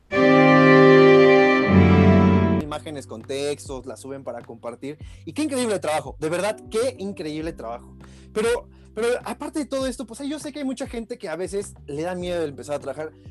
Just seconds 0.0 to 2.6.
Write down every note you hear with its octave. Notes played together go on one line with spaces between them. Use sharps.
D#3 C4 F4 G4 D5
F#2 D3 G3 A3 A#3 E4